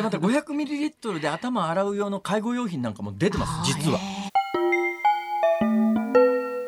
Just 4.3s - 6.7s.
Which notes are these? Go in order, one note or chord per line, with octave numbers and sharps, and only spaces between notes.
G5
F4
C7
G#5
E5
A3
C4
B4